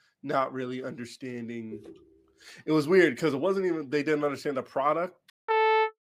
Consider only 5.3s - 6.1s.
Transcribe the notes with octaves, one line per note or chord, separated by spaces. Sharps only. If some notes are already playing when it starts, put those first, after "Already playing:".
A4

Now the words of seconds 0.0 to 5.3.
not really understanding. It was weird because it wasn't even they didn't understand the product.